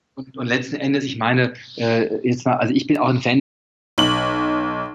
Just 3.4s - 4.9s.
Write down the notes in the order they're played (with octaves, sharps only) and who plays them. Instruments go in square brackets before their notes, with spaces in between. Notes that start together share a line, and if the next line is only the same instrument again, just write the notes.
[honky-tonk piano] B1 F#7